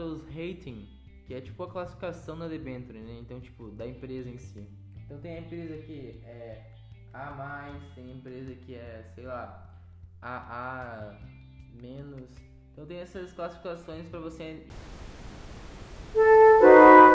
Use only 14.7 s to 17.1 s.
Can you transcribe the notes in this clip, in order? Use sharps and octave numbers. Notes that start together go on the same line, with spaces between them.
A4
D#4 F#4 B4 C5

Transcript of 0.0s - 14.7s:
os rating, que é tipo a classificação da debenture, né? Então, tipo, da empresa em si. Então tem a empresa que é A+, tem a empresa que é, sei lá, AA. Então tem essas classificações para você